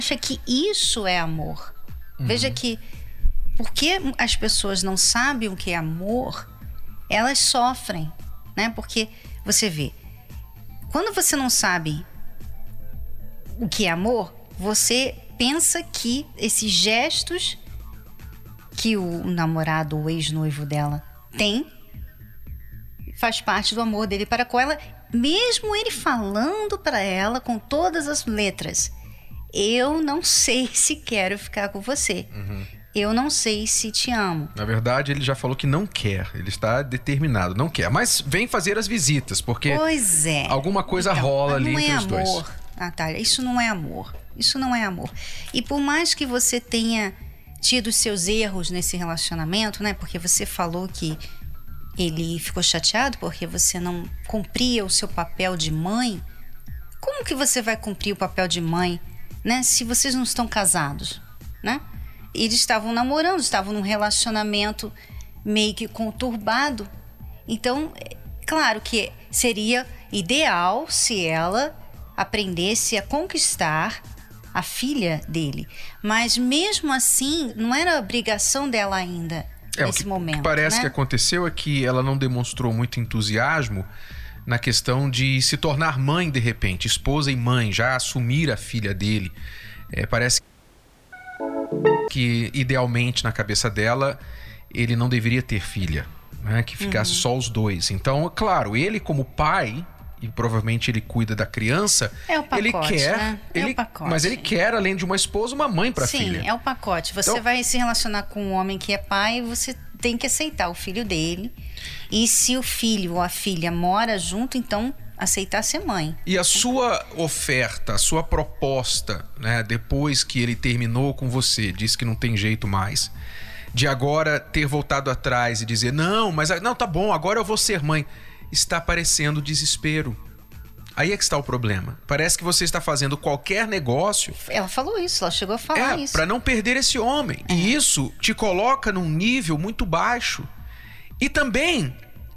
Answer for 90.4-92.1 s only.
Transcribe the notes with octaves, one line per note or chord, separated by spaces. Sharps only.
F#5
C#4 E4 A4
D3 F3 A3
A4 A#5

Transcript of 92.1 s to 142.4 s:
que, idealmente, na cabeça dela, ele não deveria ter filha. Né? Que ficasse uhum. só os dois. Então, claro, ele como pai, e provavelmente ele cuida da criança, é o pacote, ele quer, né? é o pacote. mas ele quer além de uma esposa uma mãe para filha. Sim, é o pacote. Você então, vai se relacionar com um homem que é pai, você tem que aceitar o filho dele. E se o filho ou a filha mora junto, então aceitar ser mãe. E a sua oferta, a sua proposta, né, depois que ele terminou com você, disse que não tem jeito mais, de agora ter voltado atrás e dizer: "Não, mas não tá bom, agora eu vou ser mãe", está parecendo desespero. Aí é que está o problema. Parece que você está fazendo qualquer negócio. Ela falou isso, ela chegou a falar é, isso. Para não perder esse homem. É. E isso te coloca num nível muito baixo. E também